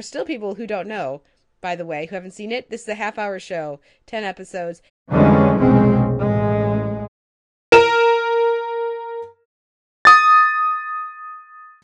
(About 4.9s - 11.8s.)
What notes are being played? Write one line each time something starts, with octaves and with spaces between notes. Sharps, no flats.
F2 D3 E3 G3 G#3 C#4
F1 B1 G#3 C4 C#4
A1 G#3
A#4 E7
D#6 A6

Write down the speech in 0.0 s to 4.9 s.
are still people who don't know. By the way, who haven't seen it, this is a half hour show, 10 episodes.